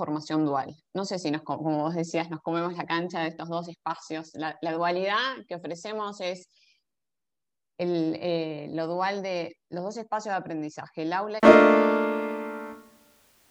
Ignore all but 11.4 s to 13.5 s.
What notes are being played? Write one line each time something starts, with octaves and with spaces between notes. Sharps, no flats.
A3 A#3 D4 F4 D#5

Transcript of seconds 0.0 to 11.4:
formación dual. No sé si, nos, como vos decías, nos comemos la cancha de estos dos espacios. La, dualidad que ofrecemos es el, eh, lo dual de los dos espacios de aprendizaje, el aula